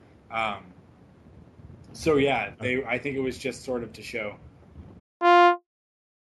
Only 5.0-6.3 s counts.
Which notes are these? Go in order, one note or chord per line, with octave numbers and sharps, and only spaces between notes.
F4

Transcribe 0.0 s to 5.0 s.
um, so yeah, they. I think it was just sort of to show